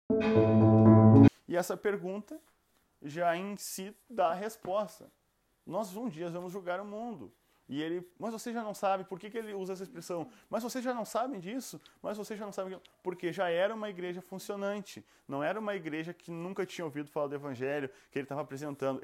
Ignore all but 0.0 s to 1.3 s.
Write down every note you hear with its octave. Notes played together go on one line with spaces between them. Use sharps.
A3
A2
A2
A2
C#3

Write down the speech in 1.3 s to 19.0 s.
E essa pergunta já em si dá a resposta. Nós um dia vamos julgar o mundo. E ele, mas você já não sabe, por que, que ele usa essa expressão? Mas vocês já não sabem disso? Mas vocês já não sabem. Porque já era uma igreja funcionante. Não era uma igreja que nunca tinha ouvido falar do evangelho, que ele estava apresentando.